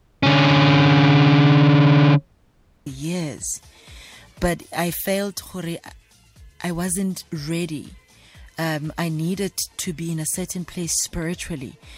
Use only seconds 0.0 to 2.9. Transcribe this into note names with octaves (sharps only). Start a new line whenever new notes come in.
D3 C#4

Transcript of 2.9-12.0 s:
years, but I felt I wasn't ready. Um, I needed to be in a certain place spiritually,